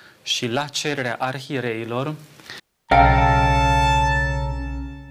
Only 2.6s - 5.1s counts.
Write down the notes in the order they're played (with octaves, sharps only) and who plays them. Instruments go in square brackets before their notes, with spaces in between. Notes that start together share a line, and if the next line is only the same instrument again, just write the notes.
[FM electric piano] B1 [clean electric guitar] C#3 A4 A#4 [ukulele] F5 G5 [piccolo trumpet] A5